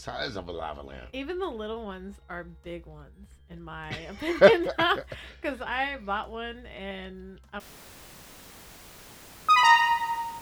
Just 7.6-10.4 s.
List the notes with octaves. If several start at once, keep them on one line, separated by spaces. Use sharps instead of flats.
D#6
B5
A#5